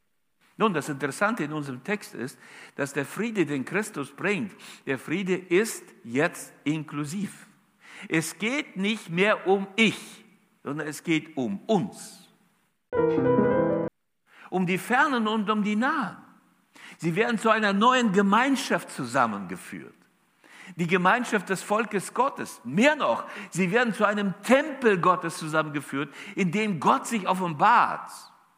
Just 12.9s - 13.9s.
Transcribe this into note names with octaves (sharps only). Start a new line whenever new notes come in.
B4
E3 A#4
C3
B4
G#3
B4
C5
E3
D5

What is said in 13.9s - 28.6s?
Um die Fernen und um die Nahen. Sie werden zu einer neuen Gemeinschaft zusammengeführt die Gemeinschaft des Volkes Gottes. Mehr noch, sie werden zu einem Tempel Gottes zusammengeführt, in dem Gott sich offenbart.